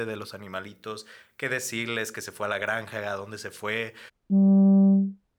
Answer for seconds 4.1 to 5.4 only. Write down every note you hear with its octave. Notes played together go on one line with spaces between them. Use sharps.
G3